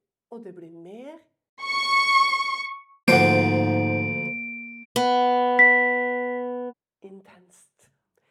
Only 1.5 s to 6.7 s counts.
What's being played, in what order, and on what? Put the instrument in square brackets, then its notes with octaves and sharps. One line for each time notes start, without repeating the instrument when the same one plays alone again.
[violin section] C#6
[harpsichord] D2 F3 C5 [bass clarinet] G#2 [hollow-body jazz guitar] A#3 F#5 [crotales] D7
[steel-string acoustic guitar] B3
[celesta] B6